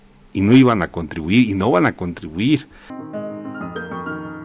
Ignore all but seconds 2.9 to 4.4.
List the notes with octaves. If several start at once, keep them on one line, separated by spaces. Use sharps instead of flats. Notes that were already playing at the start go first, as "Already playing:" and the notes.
Already playing: C4 D#4
D#3
G#3
D#4
C4
F6
F2 D#6
A#3 G6
F2 C#6
D#3 F6